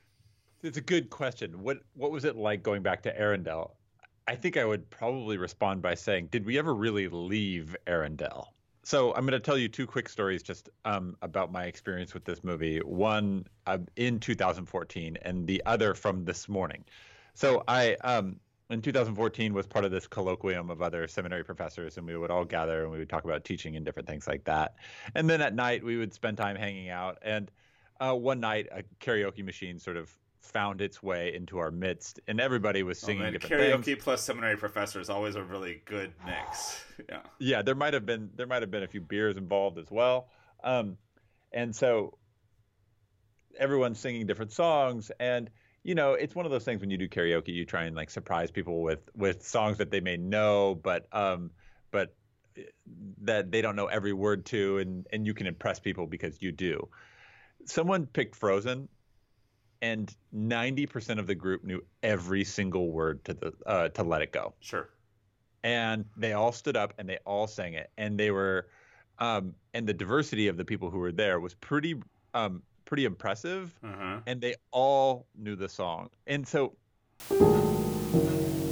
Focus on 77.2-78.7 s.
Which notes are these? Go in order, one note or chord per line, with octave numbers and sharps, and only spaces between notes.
G4
A#1 G#2 D#3 F#3 A3 G#4
F#1 F#2 D#3